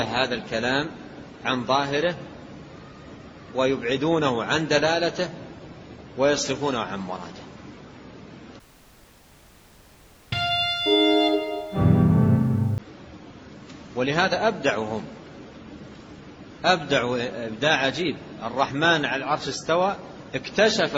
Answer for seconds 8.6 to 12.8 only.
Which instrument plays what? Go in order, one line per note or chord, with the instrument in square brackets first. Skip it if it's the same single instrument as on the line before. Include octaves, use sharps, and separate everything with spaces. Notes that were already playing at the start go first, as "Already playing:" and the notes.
[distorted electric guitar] F5
[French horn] D#4 [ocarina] G#4
[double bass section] B1 E2 G2 D#3 E3 G3
G#2 C3 A3